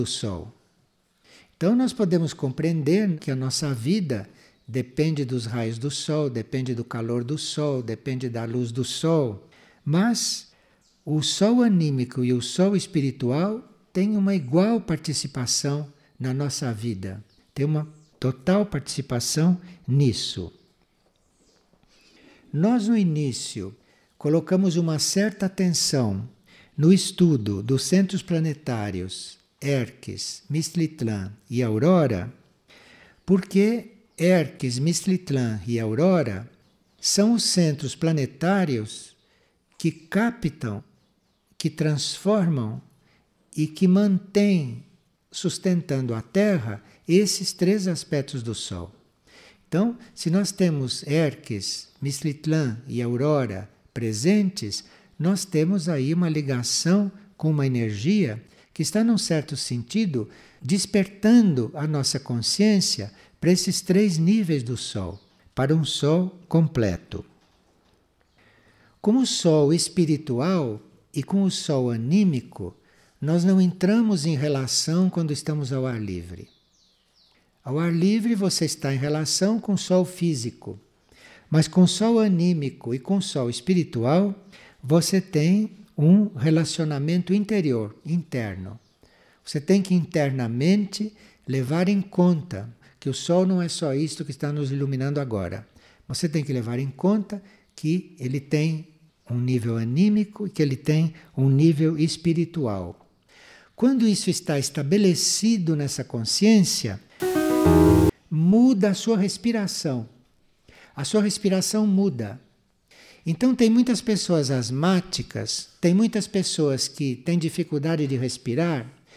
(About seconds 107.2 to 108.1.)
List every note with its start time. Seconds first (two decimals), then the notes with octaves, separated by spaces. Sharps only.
107.22 F#4
107.35 D#4
107.50 B3
107.65 E2
107.86 G#2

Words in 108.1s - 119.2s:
muda a sua respiração. A sua respiração muda. Então, tem muitas pessoas asmáticas, tem muitas pessoas que têm dificuldade de respirar